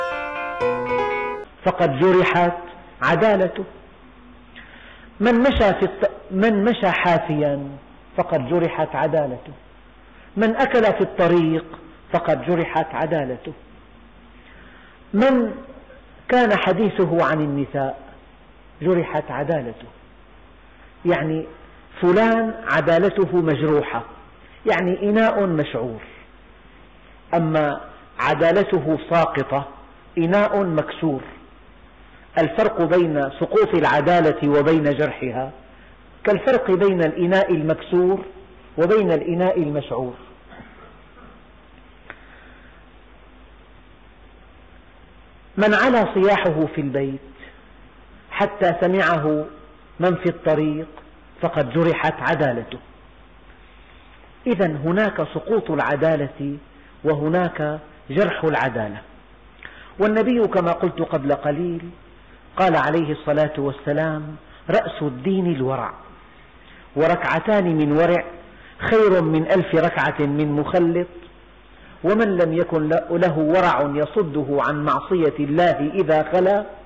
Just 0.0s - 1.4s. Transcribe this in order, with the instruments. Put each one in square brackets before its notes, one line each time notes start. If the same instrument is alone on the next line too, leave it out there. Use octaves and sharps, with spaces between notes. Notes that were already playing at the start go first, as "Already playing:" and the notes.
Already playing: [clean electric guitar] F4 [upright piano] C5
[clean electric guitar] D4
F4
[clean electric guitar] B2 [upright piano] B4
[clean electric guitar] B3 [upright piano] B4
[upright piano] G#4
[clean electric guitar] B3